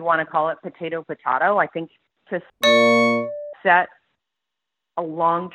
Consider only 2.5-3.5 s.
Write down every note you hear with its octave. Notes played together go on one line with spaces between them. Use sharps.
A#2 A#3 D5 C#6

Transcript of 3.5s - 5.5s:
set a long